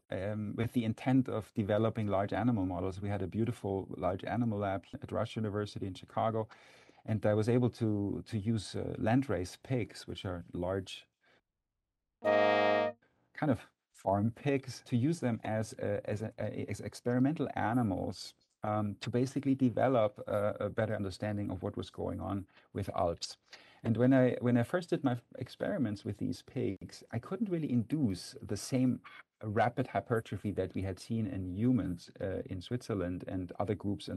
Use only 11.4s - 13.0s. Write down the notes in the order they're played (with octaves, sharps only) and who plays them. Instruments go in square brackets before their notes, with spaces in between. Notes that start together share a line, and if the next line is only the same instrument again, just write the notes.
[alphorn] G#2 [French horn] A#3 [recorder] D#5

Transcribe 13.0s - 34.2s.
kind of farm pigs, to use them as uh, as, a, as experimental animals um, to basically develop a, a, better understanding of what was going on with ALPPS. And when I when I first did my experiments with these pigs, I couldn't really induce the same rapid hypertrophy that we had seen in humans uh, in Switzerland and other groups in